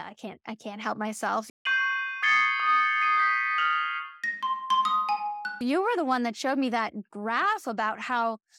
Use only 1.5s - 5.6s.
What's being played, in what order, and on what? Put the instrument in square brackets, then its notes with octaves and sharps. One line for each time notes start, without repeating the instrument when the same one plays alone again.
[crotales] C#6 G6 C7 D#7 F#7
D#6 G#6 A6 C7 C#7 G7
D#6
C7 D#7
G6 B6 C7
F6 F7 F#7
[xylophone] A#6
C6
C6
D#6
G#5
F#6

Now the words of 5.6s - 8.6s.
You were the one that showed me that graph about how